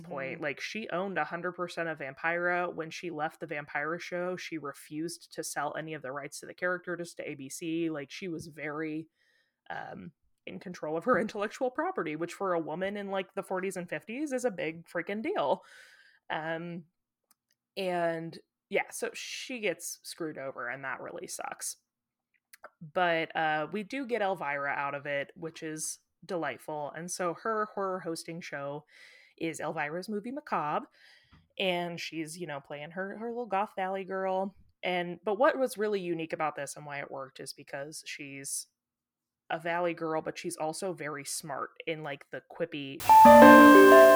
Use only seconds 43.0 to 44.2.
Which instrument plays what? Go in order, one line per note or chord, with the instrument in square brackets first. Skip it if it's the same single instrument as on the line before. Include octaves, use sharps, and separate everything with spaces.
[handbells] A5
[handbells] A#3 [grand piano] D5
[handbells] D4 [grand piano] C5
[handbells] D4
G4
E5